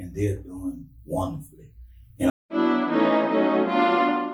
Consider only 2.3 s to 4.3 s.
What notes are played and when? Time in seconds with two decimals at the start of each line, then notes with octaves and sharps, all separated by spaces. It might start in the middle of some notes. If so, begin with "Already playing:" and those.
2.53 F#3 B3 D4 E4
2.91 E3 A3 C#4 D#4
3.30 F#3 A3 C#4 D#4
3.68 F#3 B3 D4 F4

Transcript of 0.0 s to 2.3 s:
and they're doing wonderfully. And